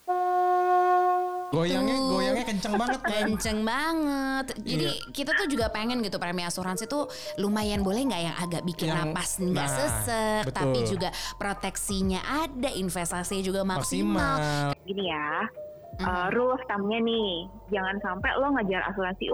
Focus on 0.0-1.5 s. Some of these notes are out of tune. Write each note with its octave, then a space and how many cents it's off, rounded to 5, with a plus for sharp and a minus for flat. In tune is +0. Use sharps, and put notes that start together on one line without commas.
F#4 -40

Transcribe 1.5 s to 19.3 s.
Goyangnya goyangnya kenceng banget kan. Kenceng banget. Jadi Iya. kita tuh juga pengen gitu premi asuransi tuh lumayan boleh nggak yang agak bikin Yang- napas nggak nah, sesek, betul. tapi juga proteksinya ada, investasinya juga maksimal. Maksimal. gini ya. Uh, rule of thumb-nya nih, jangan sampai lo ngejar asuransi.